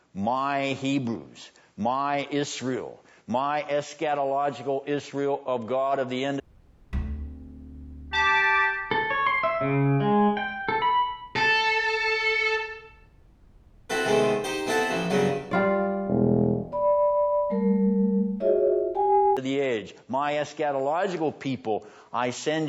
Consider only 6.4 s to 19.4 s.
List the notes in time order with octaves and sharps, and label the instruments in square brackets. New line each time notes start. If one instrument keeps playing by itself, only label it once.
[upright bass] D2 C4
[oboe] G4 [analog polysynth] A5 D6
[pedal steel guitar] A4
C#5
C6
E5
C#3
G#3
G5
A4
B5
[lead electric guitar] A4
[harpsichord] C4 E4 F#4 A4 B4
C3 D#3 G#3 A3 B3 C4
D#4 G4 C5
B3 C4 E4 A4 F#5 A5
A1 E3 F3
G2 C#3 F#3 B3
[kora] G3 F4 D5
[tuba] E1
[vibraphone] D5 B5
G3 A3 A#4
F4 F#4 G#4 C#5 D#5 E5
G4 G5 G#5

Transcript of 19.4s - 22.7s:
of the age, my eschatological people, I send